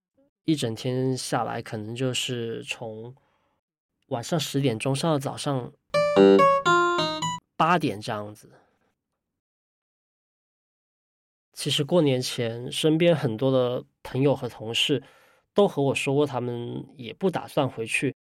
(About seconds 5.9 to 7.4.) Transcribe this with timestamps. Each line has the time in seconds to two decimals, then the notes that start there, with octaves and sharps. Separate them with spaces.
5.94 D5
6.17 G2
6.39 C#5
6.66 F4
6.99 D#4
7.22 B5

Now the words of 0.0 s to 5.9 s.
一整天下来，可能就是从晚上十点钟上到早上